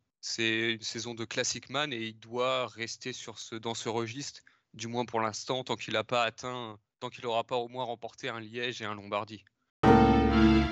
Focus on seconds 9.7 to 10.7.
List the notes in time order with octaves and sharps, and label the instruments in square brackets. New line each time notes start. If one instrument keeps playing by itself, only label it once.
[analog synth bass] C#2 [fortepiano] A2 A#3 [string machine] A4
[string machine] A3 E4 F5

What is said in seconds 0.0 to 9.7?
c'est une saison de classic man et il doit rester sur ce, dans ce registre, du moins pour l'instant, tant qu'il n'a pas atteint, tant qu'il n'aura pas au moins remporté un Liège et un Lombardie.